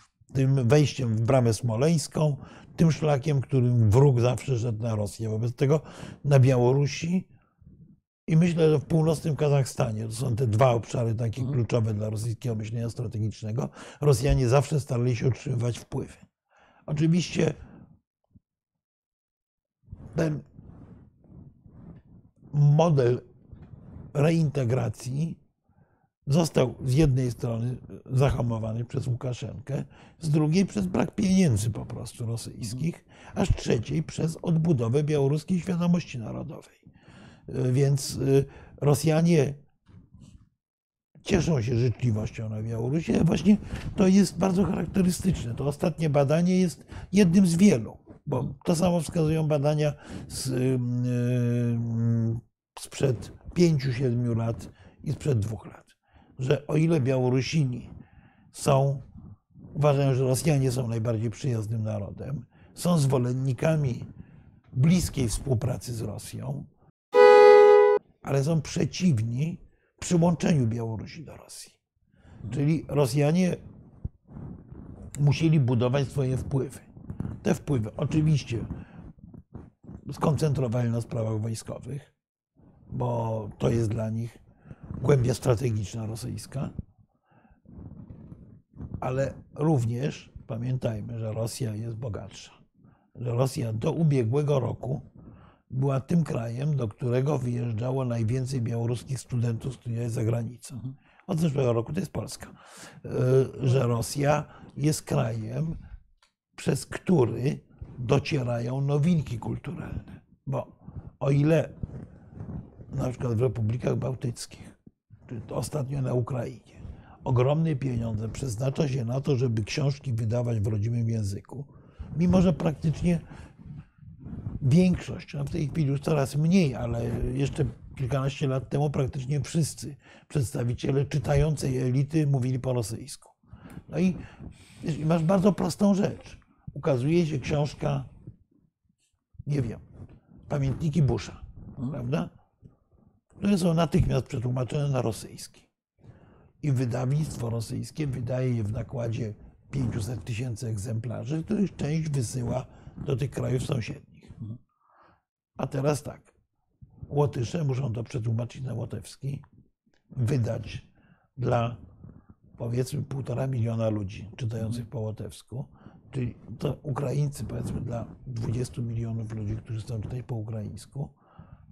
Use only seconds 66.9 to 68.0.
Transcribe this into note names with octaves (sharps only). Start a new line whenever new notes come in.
G#4 B4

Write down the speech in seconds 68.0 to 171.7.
ale są przeciwni przyłączeniu Białorusi do Rosji. Czyli Rosjanie musieli budować swoje wpływy. Te wpływy oczywiście skoncentrowali na sprawach wojskowych, bo to jest dla nich głębia strategiczna rosyjska, ale również pamiętajmy, że Rosja jest bogatsza. Że Rosja do ubiegłego roku była tym krajem, do którego wyjeżdżało najwięcej białoruskich studentów studiujących za granicą. Mhm. Od zeszłego roku to jest Polska. E, że Rosja jest krajem, przez który docierają nowinki kulturalne. Bo o ile na przykład w republikach bałtyckich, czy ostatnio na Ukrainie, ogromne pieniądze przeznacza się na to, żeby książki wydawać w rodzimym języku, mimo że praktycznie większość, no w tej chwili już coraz mniej, ale jeszcze kilkanaście lat temu praktycznie wszyscy przedstawiciele czytającej elity mówili po rosyjsku. No i masz bardzo prostą rzecz. Ukazuje się książka, nie wiem, pamiętniki Busha, prawda? Które są natychmiast przetłumaczone na rosyjski. I wydawnictwo rosyjskie wydaje je w nakładzie 500 tysięcy egzemplarzy, których część wysyła do tych krajów sąsiednich. A teraz tak. Łotysze muszą to przetłumaczyć na łotewski, wydać dla powiedzmy półtora miliona ludzi czytających po łotewsku, czyli to Ukraińcy powiedzmy dla 20 milionów ludzi, którzy chcą czytać po ukraińsku,